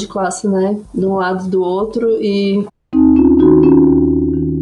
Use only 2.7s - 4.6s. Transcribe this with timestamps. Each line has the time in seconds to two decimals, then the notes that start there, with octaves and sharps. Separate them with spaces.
2.93 D#2 C4 D#4
3.16 C#4 F4
3.39 D#3 D#4 F#4
3.63 C#4 F4
3.87 D#2
4.34 D#3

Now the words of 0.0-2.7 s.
de classe, né? De um lado do outro e